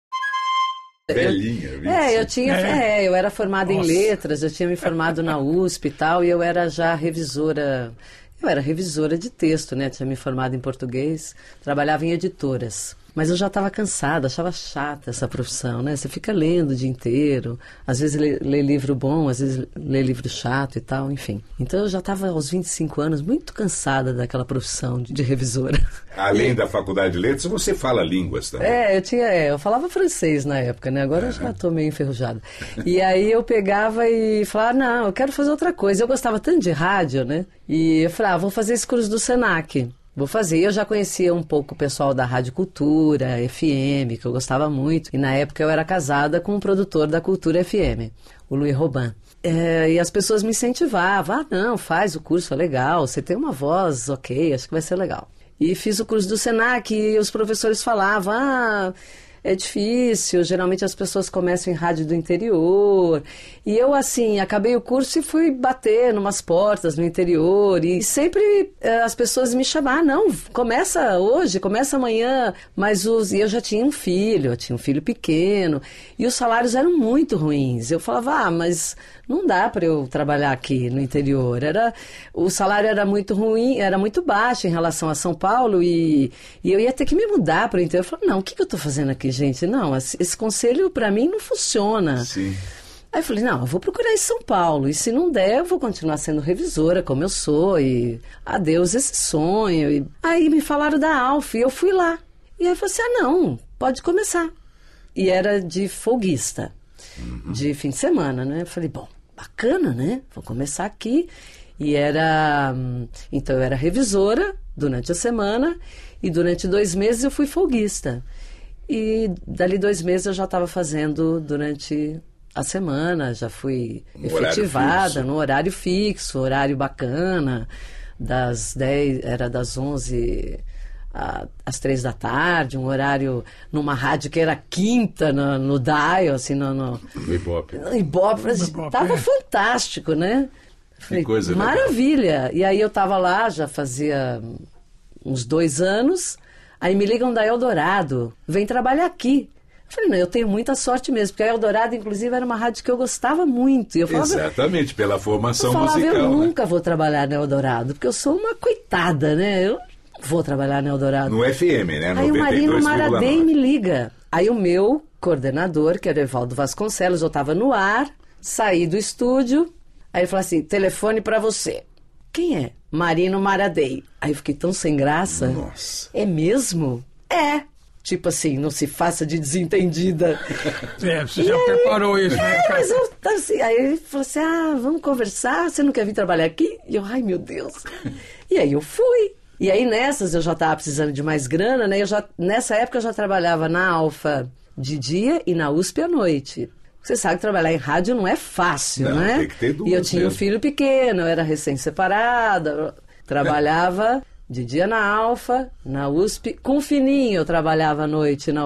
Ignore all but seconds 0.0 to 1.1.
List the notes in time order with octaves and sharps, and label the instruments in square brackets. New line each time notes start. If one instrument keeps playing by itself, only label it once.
[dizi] C6
G#6
C6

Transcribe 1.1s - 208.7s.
eu- Velhinha, 25. É, eu tinha, É. é, eu era formada Nossa. em letras, eu tinha me formado na USP e tal, e eu era já revisora. Eu era revisora de texto, né? Tinha me formado em português, trabalhava em editoras. Mas eu já estava cansada, achava chata essa profissão, né? Você fica lendo o dia inteiro, às vezes lê, lê livro bom, às vezes lê livro chato e tal, enfim. Então eu já estava aos 25 anos muito cansada daquela profissão de, de revisora. Além da faculdade de letras, você fala línguas também. É, eu tinha, é, eu falava francês na época, né? Agora eu já tô meio enferrujada. E aí eu pegava e falava, não, eu quero fazer outra coisa. Eu gostava tanto de rádio, né? E eu falei, ah, vou fazer esse curso do Senac. Vou fazer. Eu já conhecia um pouco o pessoal da Rádio Cultura, FM, que eu gostava muito. E na época eu era casada com um produtor da Cultura FM, o Luiz Roban. É, e as pessoas me incentivavam. Ah, não, faz o curso, é legal. Você tem uma voz, ok, acho que vai ser legal. E fiz o curso do Senac e os professores falavam, ah é difícil, geralmente as pessoas começam em rádio do interior. E eu, assim, acabei o curso e fui bater numas portas no interior. E sempre eh, as pessoas me chamavam, ah, não, começa hoje, começa amanhã. Mas os. E eu já tinha um filho, eu tinha um filho pequeno. E os salários eram muito ruins. Eu falava, ah, mas não dá para eu trabalhar aqui no interior. Era, o salário era muito ruim, era muito baixo em relação a São Paulo. E, e eu ia ter que me mudar para o interior. Eu falei, não, o que, que eu estou fazendo aqui? Gente, não, esse conselho para mim não funciona. Sim. Aí eu falei, não, eu vou procurar em São Paulo. E se não der, eu vou continuar sendo revisora, como eu sou. E adeus esse sonho. E... Aí me falaram da Alf e eu fui lá. E aí eu falei assim, ah, não, pode começar. E era de folguista, uhum. de fim de semana, né? Eu falei, bom, bacana, né? Vou começar aqui. E era. Hum, então eu era revisora durante a semana e durante dois meses eu fui folguista. E dali dois meses eu já estava fazendo durante a semana, já fui um efetivada no horário fixo, horário bacana, das 10, era das 11 às três da tarde, um horário numa rádio que era quinta no, no dial, assim, no, no, no Ibope. No Ibope, tava é. fantástico, né? Falei, que coisa Maravilha! Legal. E aí eu estava lá, já fazia uns dois anos, Aí me ligam da Eldorado, vem trabalhar aqui. Eu falei, não, eu tenho muita sorte mesmo, porque a Eldorado, inclusive, era uma rádio que eu gostava muito. E eu falava, Exatamente, pela formação eu falava, musical. Eu né? nunca vou trabalhar na Eldorado, porque eu sou uma coitada, né? Eu vou trabalhar na Eldorado. No FM, né? Aí o Marino Maradei me liga. Aí o meu coordenador, que era o Evaldo Vasconcelos, eu estava no ar, saí do estúdio, aí ele falou assim, telefone para você. Quem é? Marino Maradei. Aí eu fiquei tão sem graça. Nossa. É mesmo? É. Tipo assim, não se faça de desentendida. É, você e já aí, preparou isso, né? É, mas eu, assim, aí ele falou assim: ah, vamos conversar, você não quer vir trabalhar aqui? E eu, ai meu Deus. e aí eu fui. E aí nessas eu já estava precisando de mais grana, né? Eu já, nessa época eu já trabalhava na Alfa de dia e na USP à noite. Você sabe que trabalhar em rádio não é fácil, não, né? Tem que ter duas e eu tinha mesmo. um filho pequeno, eu era recém-separada, trabalhava de dia na Alfa, na USP, com o Fininho eu trabalhava à noite na